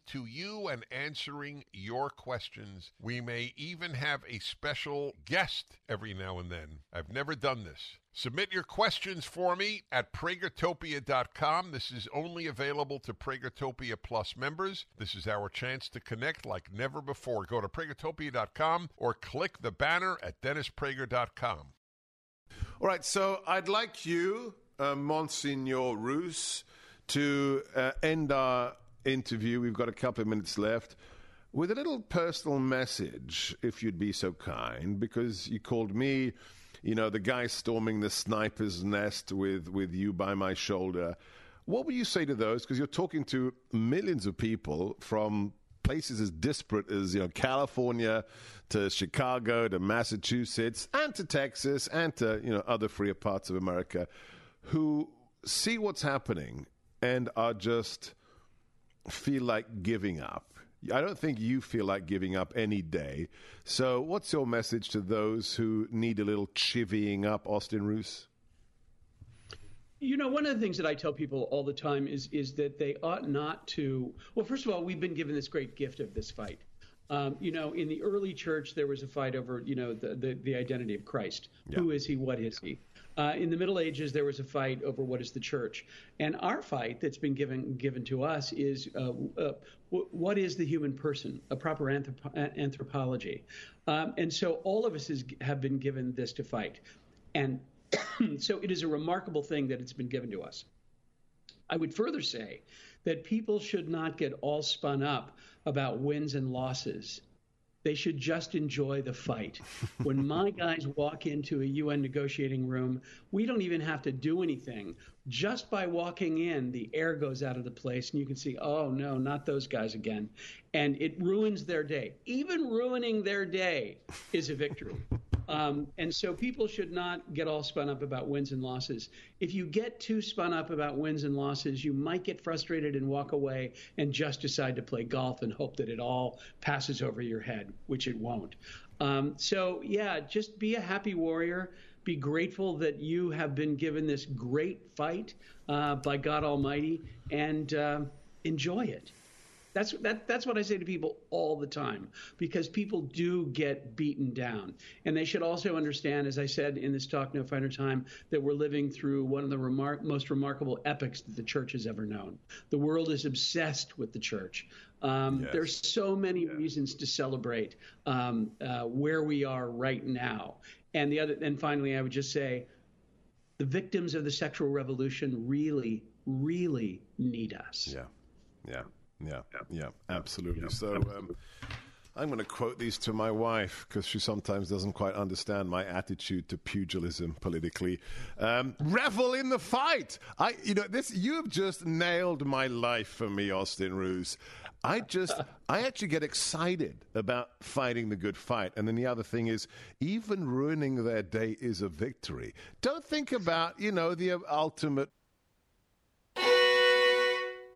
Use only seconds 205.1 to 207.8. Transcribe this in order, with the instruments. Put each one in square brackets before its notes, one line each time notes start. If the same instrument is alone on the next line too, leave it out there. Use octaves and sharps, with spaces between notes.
[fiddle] F#4 B4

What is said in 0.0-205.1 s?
to you and answering your questions. We may even have a special guest every now and then. I've never done this. Submit your questions for me at pragertopia.com. This is only available to Pragertopia Plus members. This is our chance to connect like never before. Go to pragertopia.com or click the banner at dennisprager.com. All right, so I'd like you, uh, Monsignor Ruse, to uh, end our interview. We've got a couple of minutes left with a little personal message, if you'd be so kind, because you called me you know, the guy storming the sniper's nest with, with you by my shoulder. What would you say to those? Because you're talking to millions of people from places as disparate as you know California to Chicago to Massachusetts and to Texas and to you know other freer parts of America who see what's happening and are just feel like giving up. I don't think you feel like giving up any day. So, what's your message to those who need a little chivying up, Austin Ruse? You know, one of the things that I tell people all the time is is that they ought not to. Well, first of all, we've been given this great gift of this fight. Um, you know, in the early church, there was a fight over, you know, the, the, the identity of Christ. Yeah. Who is he? What is he? Uh, in the Middle Ages, there was a fight over what is the church, and our fight that's been given given to us is uh, uh, what is the human person, a proper anthrop- anthropology, um, and so all of us is, have been given this to fight, and so it is a remarkable thing that it's been given to us. I would further say that people should not get all spun up about wins and losses they should just enjoy the fight. when my guys walk into a UN negotiating room, we don't even have to do anything. Just by walking in, the air goes out of the place, and you can see, oh no, not those guys again. And it ruins their day. Even ruining their day is a victory. Um, and so people should not get all spun up about wins and losses. If you get too spun up about wins and losses, you might get frustrated and walk away and just decide to play golf and hope that it all passes over your head, which it won't. Um, so, yeah, just be a happy warrior. Be grateful that you have been given this great fight uh, by God Almighty and uh, enjoy it. That's that, that's what I say to people all the time because people do get beaten down, and they should also understand, as I said in this talk, No Finer Time, that we're living through one of the remar- most remarkable epochs that the church has ever known. The world is obsessed with the church. Um, yes. There's so many yeah. reasons to celebrate um, uh, where we are right now, and the other, and finally, I would just say, the victims of the sexual revolution really, really need us. Yeah, yeah. Yeah, yeah, absolutely. Yeah, so um, I'm going to quote these to my wife because she sometimes doesn't quite understand my attitude to pugilism politically. Um, revel in the fight. I, you know, this you've just nailed my life for me, Austin Ruse. I just, I actually get excited about fighting the good fight. And then the other thing is, even ruining their day is a victory. Don't think about, you know, the ultimate